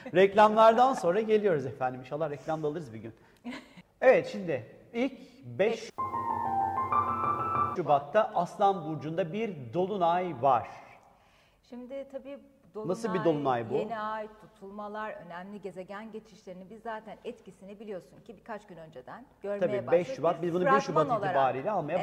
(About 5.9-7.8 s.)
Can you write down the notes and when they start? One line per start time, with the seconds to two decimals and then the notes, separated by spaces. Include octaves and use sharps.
5.98 C6
6.14 A#5
6.30 A5
6.45 G5
6.61 A5
6.77 C6
6.92 D6
7.08 E6
7.24 D6
7.39 E6
7.55 D6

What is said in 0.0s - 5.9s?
Reklamlardan sonra geliyoruz efendim. İnşallah reklamda alırız bir gün. Evet şimdi ilk 5 5 Şubat.